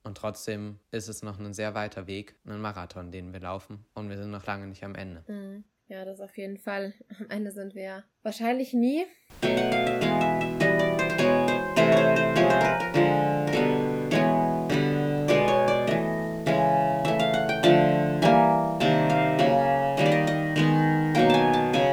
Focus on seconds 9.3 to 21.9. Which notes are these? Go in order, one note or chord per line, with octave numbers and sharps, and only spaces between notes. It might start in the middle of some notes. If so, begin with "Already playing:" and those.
B2 F#3 A3 G5
F#5
F5
E5
E3 G#3 B3 F5
E5
E5
E3 G3 B3 D#5
D5
C5
C5
B2 G#3 B3 C#5
C5
C3 E3 A3 C5
C5 C#5
C5
C3 F3 G#3 B3 C#5
C5
A#4 B4
A#4
D3 F3 G#3
A#4
B2 G3 B3 A4
E3 G#3 B3 C#5
D3 G3 B3
B2 G#3 B3 D5
C#5
D5
E3 A3 D#5
C#3 E3 G#3
E3 A3 E5
F5
F#5
G5
D3 F3 A3 A5
E3 G3 A#3 G#5
C3 D#3 G3 A#3 A5
F5
C#3 F#3 A#3
D#3 G3 A#3 D#5
D5
D#5
D#5
D#3 G#3 B3
B2 F#3 A#3 G5
G#5 A5
A5
C#3 F#3 G#5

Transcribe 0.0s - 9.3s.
Und trotzdem ist es noch ein sehr weiter Weg, ein Marathon, den wir laufen. Und wir sind noch lange nicht am Ende. Mhm. Ja, das auf jeden Fall. Am Ende sind wir wahrscheinlich nie,